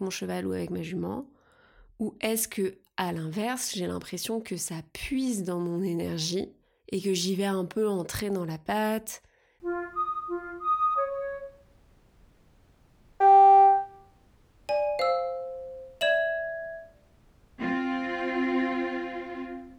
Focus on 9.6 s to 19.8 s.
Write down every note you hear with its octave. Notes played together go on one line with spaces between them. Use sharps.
F4
D#6
F4
D#6
C#5
C#5
G4
D5 G#5
C5 F5 E6
D5 E5 G#6 E7 F#7
C4 F4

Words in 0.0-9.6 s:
mon cheval ou avec ma jument Ou est-ce que, à l'inverse, j'ai l'impression que ça puise dans mon énergie et que j'y vais un peu entrer dans la pâte